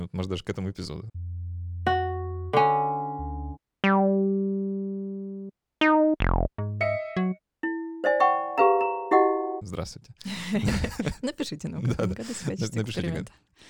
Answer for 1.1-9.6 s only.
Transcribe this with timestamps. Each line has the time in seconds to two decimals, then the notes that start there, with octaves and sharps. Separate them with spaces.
1.14 F2
1.87 F#4
2.53 D3 C#4
3.19 D2
3.84 G3
5.81 D#4
6.20 F1
6.58 G#2
6.81 D#5 E5 C#7
7.17 F#3
7.63 E4
8.04 C5 D5 E5 G#5
8.20 E5 F#5 G5 B5 C#6
8.58 G4 G#4 B4 F5 A#5
8.81 A#5
9.11 E4 F#4 G4 D#5 F#5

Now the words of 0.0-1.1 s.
Вот, может, даже к этому эпизоду.